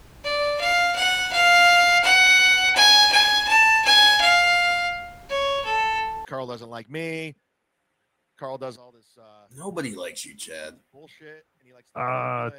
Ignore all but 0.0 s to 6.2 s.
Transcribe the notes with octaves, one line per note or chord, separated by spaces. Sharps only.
D5
F5
F#5
F5
F#5
G#5
G#5
A5
G#5
F5
C#5
A4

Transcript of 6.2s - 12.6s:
Carl doesn't like me. Carl does all this uh, Nobody likes you, Chad. bullshit, and he likes. Uh.